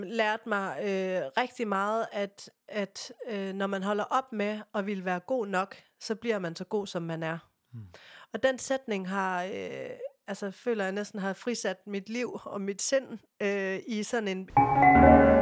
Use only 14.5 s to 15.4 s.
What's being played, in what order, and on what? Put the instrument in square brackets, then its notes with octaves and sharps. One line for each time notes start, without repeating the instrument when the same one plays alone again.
[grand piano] C#3 [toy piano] G#5
[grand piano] C#4
[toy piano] F#5
[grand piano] D#2
[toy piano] C#5
D#5
[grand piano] G#3